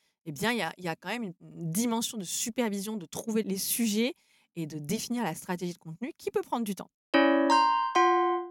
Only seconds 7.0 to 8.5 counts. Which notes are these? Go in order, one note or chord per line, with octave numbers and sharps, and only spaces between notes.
C#4 E4 C#5 D5
A#5 C6 G6
F4 F#5 C6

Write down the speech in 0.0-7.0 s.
eh bien, il y a, quand même une dimension de supervision, de trouver les sujets et de définir la stratégie de contenu qui peut prendre du temps.